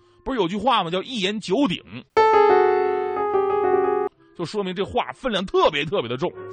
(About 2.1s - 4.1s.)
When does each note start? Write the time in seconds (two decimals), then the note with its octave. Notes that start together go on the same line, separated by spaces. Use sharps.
2.17 A4
2.33 G#4
2.49 F#4
3.16 G#4
3.34 G4
3.50 G#4
3.64 F#4
3.73 G4
3.84 G#4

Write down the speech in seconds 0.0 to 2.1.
不是有句话吗？叫一言九鼎，